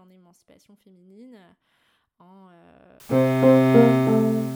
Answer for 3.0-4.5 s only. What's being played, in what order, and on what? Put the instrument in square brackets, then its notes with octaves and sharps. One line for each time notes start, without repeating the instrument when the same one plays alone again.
[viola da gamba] C3 [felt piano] C4 C5
[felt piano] C4 C5
A#3 A#4
A3 A4